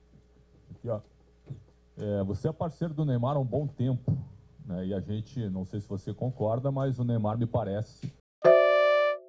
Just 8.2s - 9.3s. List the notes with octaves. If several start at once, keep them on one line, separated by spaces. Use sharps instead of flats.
F#4 C5 D5 E5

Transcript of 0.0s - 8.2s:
aqui ó, é, você é parceiro do Neymar há um bom tempo. Né? E a gente, não sei se você concorda, mas o Neymar me parece